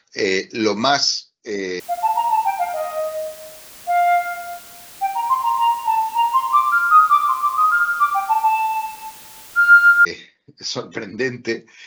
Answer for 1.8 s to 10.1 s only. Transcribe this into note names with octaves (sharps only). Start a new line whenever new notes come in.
F5
A5
A#5
A5
G5
F5
D#5
F5
G5
A#5
C6
A#5
A#5
A5
A#5
C6
D6
F6
D#6
D6
C6
D6
D#6
F6
D6
G5
A5
A5
F6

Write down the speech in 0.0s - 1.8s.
Lo más